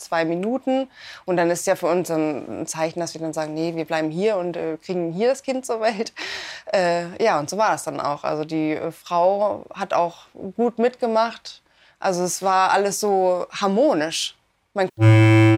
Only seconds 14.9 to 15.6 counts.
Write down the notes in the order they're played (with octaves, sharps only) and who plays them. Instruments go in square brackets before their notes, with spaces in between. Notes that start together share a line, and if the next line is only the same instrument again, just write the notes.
[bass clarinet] A2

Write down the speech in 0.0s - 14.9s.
zwei Minuten und dann ist ja für uns ein ein Zeichen, dass wir dann sagen, nee, wir bleiben hier und äh, kriegen hier das Kind zur Welt. Äh, ja, und so war es dann auch. Also die äh, Frau hat auch gut mitgemacht. Also es war alles so harmonisch. Mein